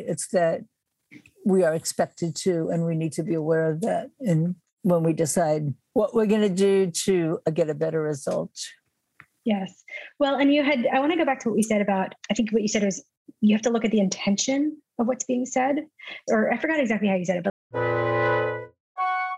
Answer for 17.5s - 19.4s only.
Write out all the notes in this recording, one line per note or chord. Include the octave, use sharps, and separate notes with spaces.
F2 A#2 B4
F#5 C#6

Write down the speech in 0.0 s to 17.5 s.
it's that we are expected to, and we need to be aware of that. And when we decide what we're going to do to get a better result. Yes. Well, and you had, I want to go back to what we said about, I think what you said was you have to look at the intention of what's being said. Or I forgot exactly how you said it, but